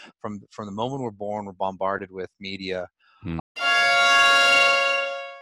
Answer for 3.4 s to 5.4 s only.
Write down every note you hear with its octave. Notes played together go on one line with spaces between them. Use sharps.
C#5 F5